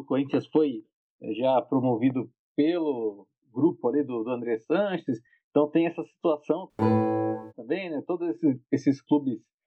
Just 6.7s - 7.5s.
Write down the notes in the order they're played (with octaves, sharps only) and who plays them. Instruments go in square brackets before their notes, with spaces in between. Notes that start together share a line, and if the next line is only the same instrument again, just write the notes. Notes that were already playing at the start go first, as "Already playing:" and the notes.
[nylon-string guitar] A2 B4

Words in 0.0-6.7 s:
Corinthians foi é, já promovido pelo grupo ali do, do André Sanches, então tem essa situação